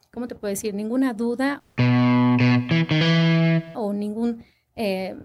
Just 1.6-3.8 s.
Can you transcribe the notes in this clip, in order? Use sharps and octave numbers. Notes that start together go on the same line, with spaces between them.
B2
B2
E3
D#3
E3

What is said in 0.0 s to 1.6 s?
¿cómo te puedo decir? Ninguna duda